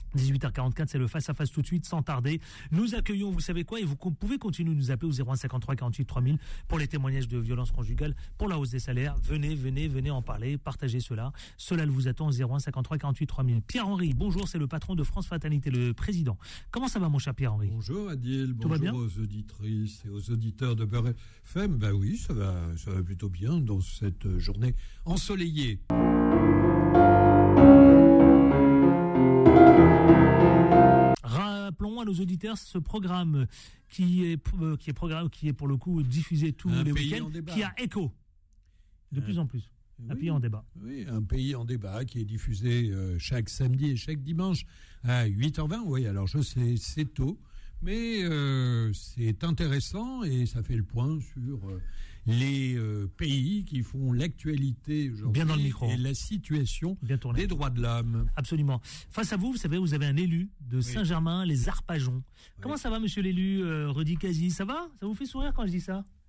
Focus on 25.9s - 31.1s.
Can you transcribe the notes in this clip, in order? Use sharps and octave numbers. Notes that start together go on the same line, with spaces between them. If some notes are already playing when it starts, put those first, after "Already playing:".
Already playing: A#1
A#2
G1 E4
F3
G1 F4
G2
C#2 C#4
E3
C#2
C#3
F3
C3
E1 E4
F4
E4
E2
C2 E4
F3
C2 F4